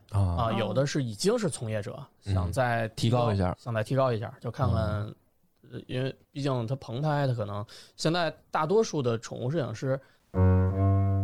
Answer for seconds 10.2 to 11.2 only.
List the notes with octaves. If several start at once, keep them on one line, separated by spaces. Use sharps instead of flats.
F#2
G2